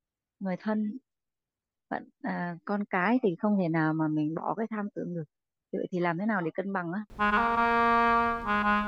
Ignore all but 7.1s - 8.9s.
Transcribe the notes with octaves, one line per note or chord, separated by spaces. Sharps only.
G#3
G#3
A#3
A#3
G#3
G#3